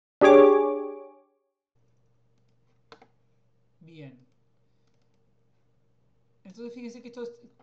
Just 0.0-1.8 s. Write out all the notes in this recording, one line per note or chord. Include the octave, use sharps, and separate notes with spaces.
D4 G4 G#4 C#5 D6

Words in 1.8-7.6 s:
Bien. Entonces fíjense que esto es